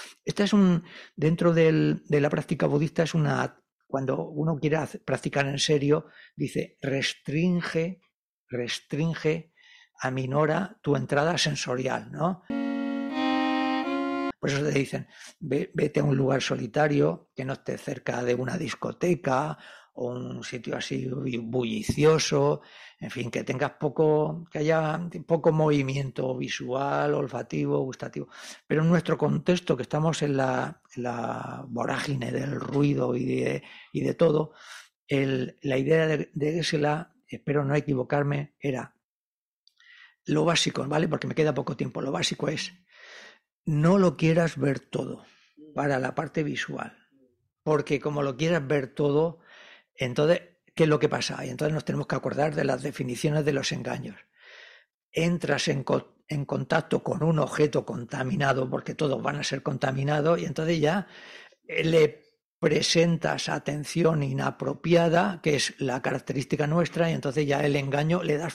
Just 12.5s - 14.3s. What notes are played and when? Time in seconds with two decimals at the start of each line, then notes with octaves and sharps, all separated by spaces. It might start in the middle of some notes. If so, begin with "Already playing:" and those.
Already playing: A#3 C#4
13.13 C4 D#4
13.86 C#4 F4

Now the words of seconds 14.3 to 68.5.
Por eso te dicen, vete a un lugar solitario que no esté cerca de una discoteca o un sitio así bullicioso, en fin, que tengas poco, que haya poco movimiento visual, olfativo, gustativo. Pero en nuestro contexto, que estamos en la, vorágine del ruido y de, todo, la idea de, de espero no equivocarme, era lo básico, ¿vale? Porque me queda poco tiempo. Lo básico es, no lo quieras ver todo para la parte visual. Porque como lo quieras ver todo, entonces, ¿qué es lo que pasa? Y entonces nos tenemos que acordar de las definiciones de los engaños. Entras en, contacto con un objeto contaminado, porque todos van a ser contaminados, y entonces ya le presentas atención inapropiada, que es la característica nuestra, y entonces ya el engaño le das